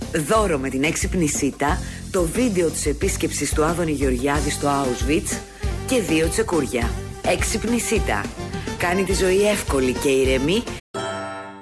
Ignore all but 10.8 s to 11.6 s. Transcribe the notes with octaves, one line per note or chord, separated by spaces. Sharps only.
G2 G4 E5 G5